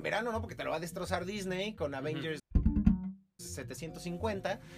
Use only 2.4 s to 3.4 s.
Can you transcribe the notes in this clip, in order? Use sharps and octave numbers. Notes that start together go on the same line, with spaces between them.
F4
D4
G#3
F#3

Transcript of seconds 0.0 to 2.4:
verano no, porque te lo va a destrozar Disney con Avengers